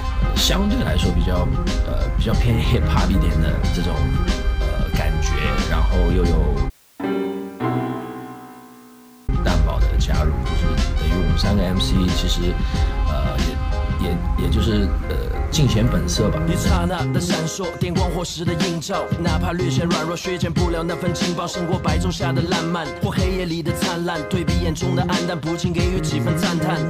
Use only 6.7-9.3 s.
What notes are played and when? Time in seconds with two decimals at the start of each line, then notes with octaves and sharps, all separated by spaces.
7.00 F#2 G3
7.60 B1 C3 E4 C6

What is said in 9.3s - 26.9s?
蛋堡的加入，就是。等于我们三个 MC 其实，呃，也也就是呃。尽显本色吧。一刹那的闪烁，电光火石的映照，哪怕略显软弱，削减不了那份劲爆，胜过白昼下的烂漫或黑夜里的灿烂。对比眼中的暗淡，不禁给予几分赞叹。